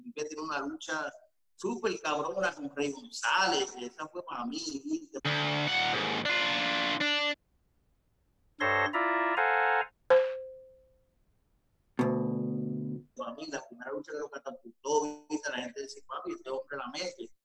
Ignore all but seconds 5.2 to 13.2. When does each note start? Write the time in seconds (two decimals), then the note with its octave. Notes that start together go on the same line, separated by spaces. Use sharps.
5.25 D2
5.67 A#2 F#5
5.93 D#2 G#2
6.26 D4 F4
7.01 D4
8.60 G2 A4 C5 C#5 C6 A#6
8.94 E4 F4 D5 E5 A#5
9.37 A4 C5 F5 F#5 G#5 A#5
10.10 C5
11.99 D2 B2